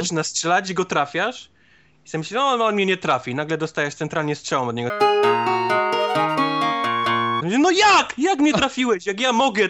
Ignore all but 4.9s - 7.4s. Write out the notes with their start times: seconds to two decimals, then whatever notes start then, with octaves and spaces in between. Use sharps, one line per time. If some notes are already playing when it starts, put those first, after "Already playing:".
Already playing: G#3
5.00 G#4 G#5
5.23 A#2 A#5
5.46 F#4
5.70 G#3
5.92 A#4
5.98 D#5
6.09 F#5
6.15 D#3 G#5
6.28 A#5
6.37 C#4 C#6
6.61 A#3
6.84 A#2
7.06 A#2